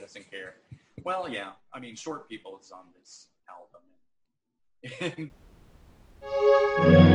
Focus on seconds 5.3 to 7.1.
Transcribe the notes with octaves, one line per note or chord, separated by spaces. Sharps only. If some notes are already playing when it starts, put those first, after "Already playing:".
G#4 C#5
F#2 D#3 F3 B3 C#5 G#6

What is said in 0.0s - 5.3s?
doesn't care. Well, yeah. I mean, Short People is on this album, and, and